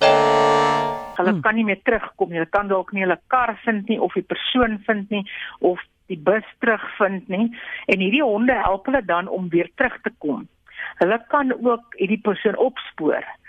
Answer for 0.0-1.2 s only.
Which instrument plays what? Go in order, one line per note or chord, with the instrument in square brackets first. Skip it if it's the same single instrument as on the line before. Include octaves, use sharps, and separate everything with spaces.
[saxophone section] D3 A3 A#3 [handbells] C#5 D#5 G5